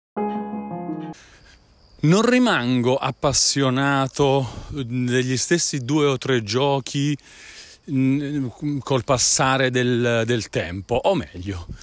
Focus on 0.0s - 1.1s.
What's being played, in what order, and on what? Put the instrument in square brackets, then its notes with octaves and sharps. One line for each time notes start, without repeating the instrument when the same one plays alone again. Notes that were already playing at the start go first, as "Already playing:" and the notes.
[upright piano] C#2 G#4
C#2
C#2
F3
D#3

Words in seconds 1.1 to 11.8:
non rimango appassionato degli stessi due o tre giochi col passare del, del, tempo, o meglio,